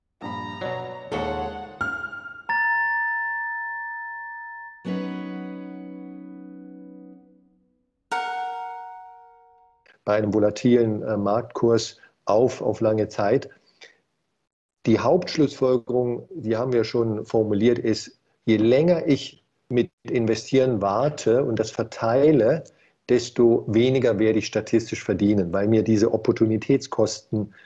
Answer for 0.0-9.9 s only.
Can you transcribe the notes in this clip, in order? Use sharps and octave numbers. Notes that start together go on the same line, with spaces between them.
A#1 G2 A#5 B5
B2 F#3 C#5 D5
D#2 A#2 G#3 G#4 A4 C5 C#5 F#5
F6
A#5 A6
F#3 B3 C#4 D#4 B4
A#4 F#5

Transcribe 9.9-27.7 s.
bei einem volatilen äh, Marktkurs auf, auf lange Zeit. Die Hauptschlussfolgerung, die haben wir schon formuliert, ist, je länger ich mit Investieren warte und das verteile, desto weniger werde ich statistisch verdienen, weil mir diese Opportunitätskosten,